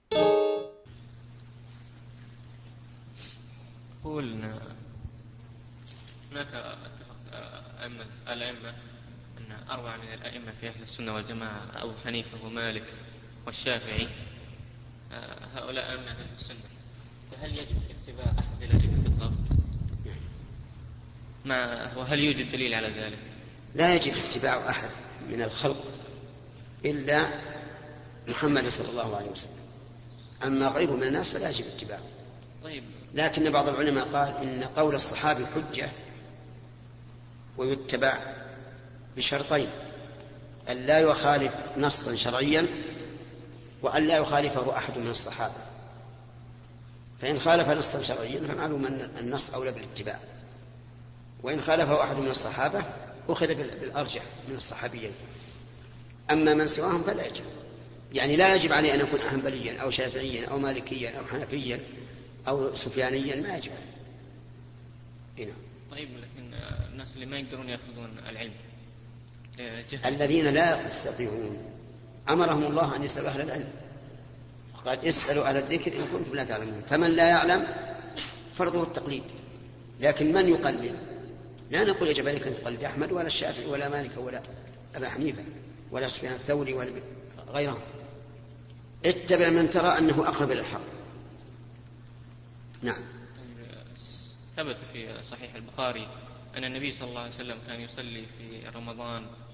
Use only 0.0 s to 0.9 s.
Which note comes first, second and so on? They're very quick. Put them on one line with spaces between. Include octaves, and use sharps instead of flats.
A4 D#4 G#4 C#5